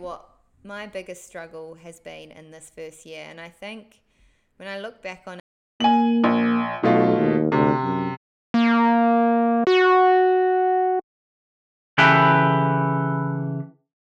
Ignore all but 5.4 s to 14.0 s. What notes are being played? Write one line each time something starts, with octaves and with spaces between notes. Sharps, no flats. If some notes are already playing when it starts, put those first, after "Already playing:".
A#3 G#5 F#7
A#1
B1 B2 A3 F4
D#2
D2 C3
F#2
A#3
F#4
C#3 E3 E4 G4 A4 B4